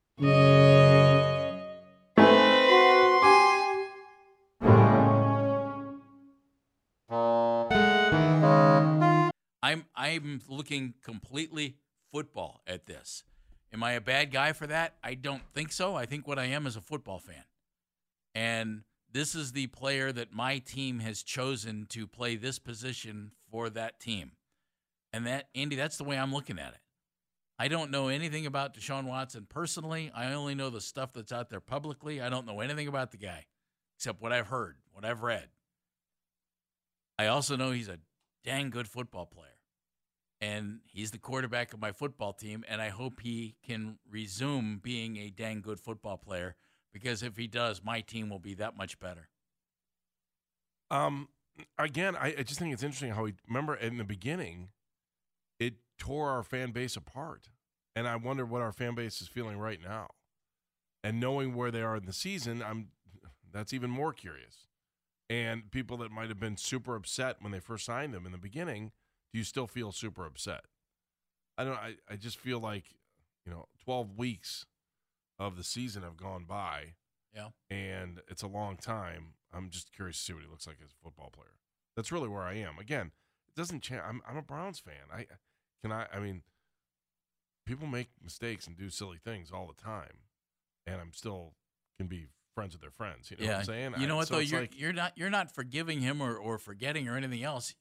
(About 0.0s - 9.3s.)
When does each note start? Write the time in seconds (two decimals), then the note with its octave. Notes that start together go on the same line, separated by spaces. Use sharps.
0.21 F#2 C#3 C#5 D#5
2.18 A3 C4 D#4 B4 G#5
2.69 F#4 C6
3.22 G4 G#5 D6
4.63 A2 C#3 G3 G#3 A#3
4.97 C#4
7.10 A#2
7.71 G#3 A3 F#5
8.12 D#3 E3
8.42 C#3 G#3
9.01 F4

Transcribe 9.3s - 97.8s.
I'm I'm looking completely football at this. Am I a bad guy for that? I don't think so. I think what I am is a football fan. And this is the player that my team has chosen to play this position for that team. And that Andy, that's the way I'm looking at it. I don't know anything about Deshaun Watson personally. I only know the stuff that's out there publicly. I don't know anything about the guy except what I've heard, what I've read. I also know he's a dang good football player. And he's the quarterback of my football team. And I hope he can resume being a dang good football player because if he does, my team will be that much better. Um, again, I, I just think it's interesting how we remember in the beginning, tore our fan base apart, and I wonder what our fan base is feeling right now. And knowing where they are in the season, I'm that's even more curious. And people that might have been super upset when they first signed them in the beginning, do you still feel super upset? I don't. I, I just feel like, you know, twelve weeks of the season have gone by Yeah. and it's a long time. I'm just curious to see what he looks like as a football player. That's really where I am. Again, it doesn't change. I'm, I'm a Browns fan. I can I. I mean, people make mistakes and do silly things all the time, and I'm still can be friends with their friends. You know yeah. what I'm saying? You know I- what so though? You're like- you're not you're not forgiving him or, or forgetting or anything else.